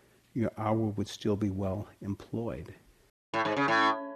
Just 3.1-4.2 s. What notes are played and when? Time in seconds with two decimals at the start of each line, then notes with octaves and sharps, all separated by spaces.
3.34 A2
3.45 G#2
3.56 C#3
3.68 A2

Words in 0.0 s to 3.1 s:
your hour would still be well employed.